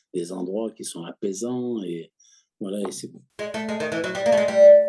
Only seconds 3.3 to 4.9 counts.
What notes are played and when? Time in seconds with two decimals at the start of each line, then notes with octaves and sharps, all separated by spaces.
3.39 G#3
3.54 A3
3.69 G#3
3.80 D#3
3.92 E3
4.04 F#3
4.15 G3
4.26 A#3
4.32 A3
4.37 G#3
4.48 G3